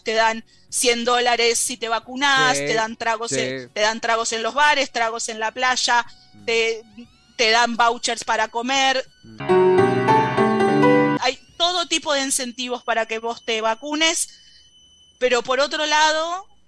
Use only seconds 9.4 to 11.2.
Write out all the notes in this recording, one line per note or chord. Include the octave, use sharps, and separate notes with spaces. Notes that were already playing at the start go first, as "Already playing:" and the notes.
Already playing: C#2
F#3 F#4
B2 G4
C#2 A4
A3 G4
G4
D3
B4